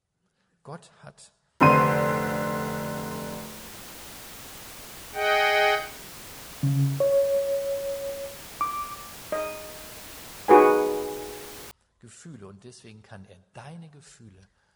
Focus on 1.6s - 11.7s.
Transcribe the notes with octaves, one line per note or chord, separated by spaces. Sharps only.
F1 D3 C4 C6 D#7
G#4 D#5 F#5 G5
C#3
C#5
D6
D#5
D#4 F#4 G#4 B4 G#5